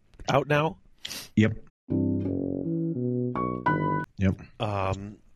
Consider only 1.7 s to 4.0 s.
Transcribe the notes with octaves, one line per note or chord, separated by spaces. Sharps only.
G2 E3 C4
F#1 C#4
E3
B2
B1 C#6
G1 D#3 B5 F#6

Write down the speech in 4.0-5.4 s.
Yep. Um,